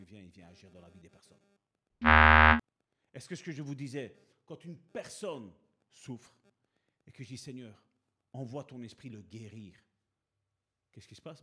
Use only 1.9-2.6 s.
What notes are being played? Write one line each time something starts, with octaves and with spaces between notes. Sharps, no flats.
D#2